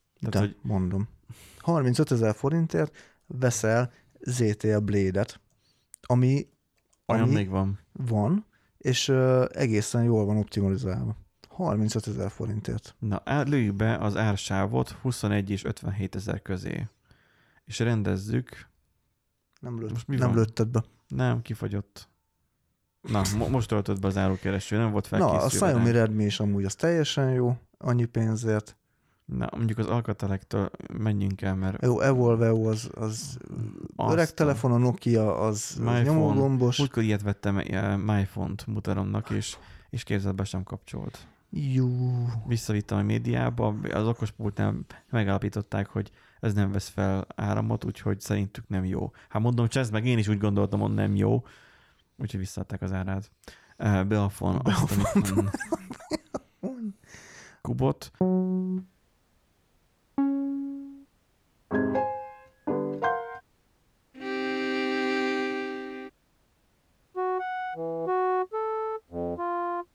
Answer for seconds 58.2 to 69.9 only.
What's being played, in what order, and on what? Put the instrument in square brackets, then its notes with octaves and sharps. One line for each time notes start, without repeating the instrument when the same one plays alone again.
[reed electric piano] F#3
[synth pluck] C#4
[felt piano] F2 G#2 C3 G#6
C5 G#5
D3 G3 B3 D4
A#4 F5 F#5 C6 G6
[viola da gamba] C4 D#4 G4
[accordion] F#4
F#5
E3
F#4
A4
F2
F4